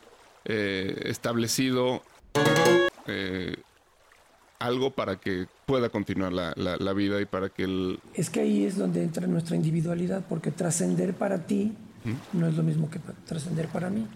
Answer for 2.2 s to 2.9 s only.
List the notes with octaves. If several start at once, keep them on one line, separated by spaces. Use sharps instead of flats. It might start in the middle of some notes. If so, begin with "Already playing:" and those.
D3 C#5
D#3
E3
F3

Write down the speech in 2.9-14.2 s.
eh, algo para que pueda continuar la, la, vida y para que el... Es que ahí es donde entra nuestra individualidad, porque trascender para ti no es lo mismo que trascender para mí.